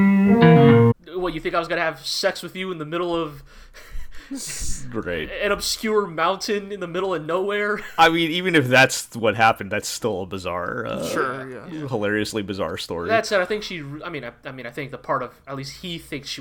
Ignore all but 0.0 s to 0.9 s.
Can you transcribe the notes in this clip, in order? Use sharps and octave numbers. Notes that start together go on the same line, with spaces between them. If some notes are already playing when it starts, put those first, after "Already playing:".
Already playing: G3
A#3
E3
C#3
A#2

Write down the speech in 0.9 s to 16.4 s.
what you think I was gonna have sex with you in the middle of right. an obscure mountain in the middle of nowhere? I mean, even if that's what happened, that's still a bizarre, uh, Sure, yeah. hilariously bizarre story. That said, I think she. I mean, I, I mean, I think the part of at least he thinks she